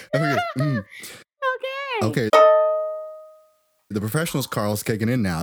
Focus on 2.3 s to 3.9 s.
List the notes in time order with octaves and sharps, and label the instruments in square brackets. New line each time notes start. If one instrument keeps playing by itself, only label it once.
[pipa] A4 D#5